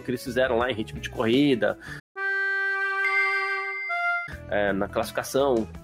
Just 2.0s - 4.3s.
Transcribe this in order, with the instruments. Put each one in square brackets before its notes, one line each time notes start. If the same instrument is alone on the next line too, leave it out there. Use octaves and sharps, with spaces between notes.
[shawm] G4
[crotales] C7
[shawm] F5